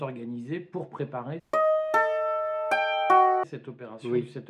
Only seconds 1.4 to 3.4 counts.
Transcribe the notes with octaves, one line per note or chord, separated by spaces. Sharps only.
D#5
A4
G5
F#4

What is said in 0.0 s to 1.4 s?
organisés pour préparer